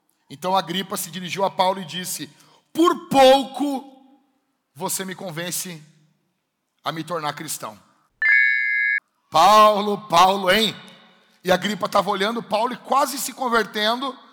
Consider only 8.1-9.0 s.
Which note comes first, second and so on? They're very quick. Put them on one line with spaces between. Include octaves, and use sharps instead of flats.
A6 C7 G#6 C#7